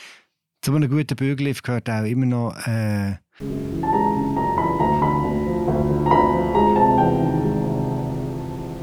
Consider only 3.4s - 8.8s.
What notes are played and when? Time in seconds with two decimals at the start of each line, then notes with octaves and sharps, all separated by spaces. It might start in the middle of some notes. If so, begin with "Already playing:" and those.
Already playing: C#3 G#3
3.49 F#2
3.71 E3
3.83 A5
3.93 G#3 A#5
4.14 C#3
4.36 F#2 A#5
4.58 E3 B5
4.80 D2 A#5
5.02 D3 B5
5.24 D2
5.46 F3
5.68 D2
5.89 D3
6.06 A#5
6.11 D2 B5
6.33 F3
6.54 G#3 A#5
6.76 C3 A5
6.98 E2 G5
7.20 D#3
7.42 G#3
7.64 C3